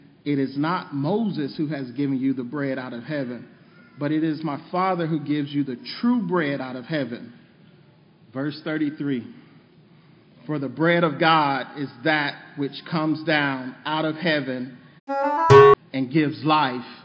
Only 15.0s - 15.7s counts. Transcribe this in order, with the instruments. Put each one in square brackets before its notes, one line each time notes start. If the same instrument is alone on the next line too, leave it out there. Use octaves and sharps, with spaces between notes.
[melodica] C#4
D4
E4
[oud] C#3 [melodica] F#4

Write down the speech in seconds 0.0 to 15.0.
it is not Moses who has given you the bread out of heaven, but it is my Father who gives you the true bread out of heaven. Verse 33 For the bread of God is that which comes down out of heaven